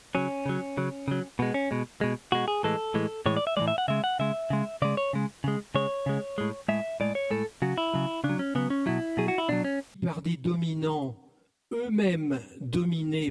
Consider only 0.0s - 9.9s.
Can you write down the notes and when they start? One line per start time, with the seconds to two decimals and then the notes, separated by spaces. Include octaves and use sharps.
0.15 C#3 F#3 C#4
0.46 C#3 F#3
0.77 C#3 F#3
1.08 C#3 F#3
1.39 B2 G#3 B3
1.54 C#4
1.71 B2 G#3
2.01 B2 G#3
2.32 B2 G#3 F#4
2.48 G#4
2.63 A2 E3 G#3 A4
2.94 A2 E3 G#3
3.26 A2 E3 G#3 C#5
3.37 D5
3.47 E5
3.57 A2 E3 G#3 D5
3.68 E5
3.78 F#5
3.88 C#3 G#3 E5
4.04 F#5
4.19 C#3 G#3 E5
4.50 C#3 G#3
4.82 C#3 G#3 D5
4.97 C#5
5.13 C#3 G#3
5.44 C#3 G#3
5.74 C#3 G#3 C#5
6.06 C#3 G#3
6.38 A2 G#3
6.68 A2 G#3 E5
7.00 A2 G#3 D5
7.15 C#5
7.30 A2 G#3 A4
7.62 C#3 F#3 F#4
7.78 E4
7.94 C#3 F#3
8.24 C#3 D4
8.29 F#3
8.39 C#4
8.55 C#3 F#3 B3
8.70 C#4
8.86 B2 F#3 E4
9.17 B2 F#3 G#4
9.28 F#4
9.38 E4
9.49 B2 F#3 D4
9.64 C#4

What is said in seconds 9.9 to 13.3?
par des dominants eux-mêmes dominés